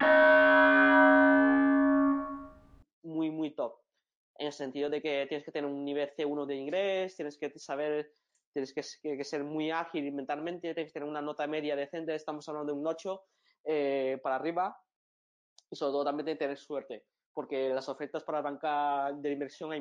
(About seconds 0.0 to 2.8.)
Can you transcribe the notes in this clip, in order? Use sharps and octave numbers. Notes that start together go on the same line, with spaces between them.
C#4 D#5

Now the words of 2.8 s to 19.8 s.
muy, muy top. En el sentido de que tienes que tener un nivel C1 de inglés, tienes que saber, tienes que, ser muy ágil mentalmente, tienes que tener una nota media decente, estamos hablando de un 8 eh, para arriba, y sobre todo también tener suerte, porque las ofertas para la banca de inversión hay